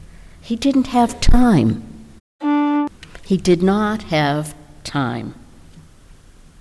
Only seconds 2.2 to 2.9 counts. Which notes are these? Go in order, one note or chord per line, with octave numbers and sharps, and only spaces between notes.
D4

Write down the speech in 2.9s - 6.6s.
He did not have time.